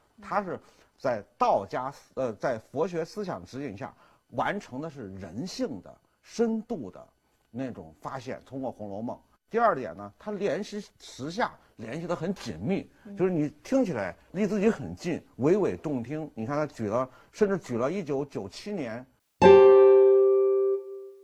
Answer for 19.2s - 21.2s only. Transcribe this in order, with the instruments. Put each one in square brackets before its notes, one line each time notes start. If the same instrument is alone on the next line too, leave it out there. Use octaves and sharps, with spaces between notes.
[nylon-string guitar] G4 C5 A5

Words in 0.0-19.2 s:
他是在道家呃在佛学思想指引下完成的是人性的深度的那种发现。通过《红楼梦》，第二点呢，它联系时下联系的很紧密，就是你听起来离自己很近，娓娓动听。你看他举了，甚至举了一九九七年。